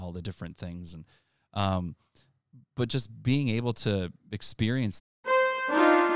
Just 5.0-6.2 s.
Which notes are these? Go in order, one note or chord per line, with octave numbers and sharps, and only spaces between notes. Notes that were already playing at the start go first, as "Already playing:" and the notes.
C5
D4 D#4 F4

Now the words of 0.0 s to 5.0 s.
all the different things, and um, but just being able to experience